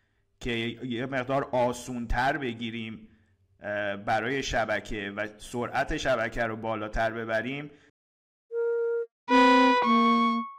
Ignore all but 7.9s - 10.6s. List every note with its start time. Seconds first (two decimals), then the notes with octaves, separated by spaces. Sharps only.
8.52 A#4
9.30 C4 B4
9.85 A#3 C#6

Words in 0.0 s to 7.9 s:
که یه مقدار آسونتر بگیریم برای شبکه و سرعت شبکه رو بالاتر ببریم